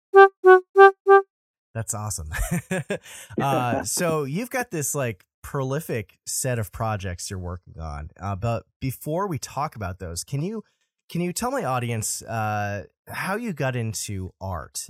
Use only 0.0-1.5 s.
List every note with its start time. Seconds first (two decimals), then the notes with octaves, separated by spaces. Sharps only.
0.14 G4
0.44 F#4
0.76 G4
1.07 G4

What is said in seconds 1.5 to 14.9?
That's awesome. uh, so you've got this like prolific set of projects you're working on. Uh, but before we talk about those, can you can you tell my audience uh, how you got into art?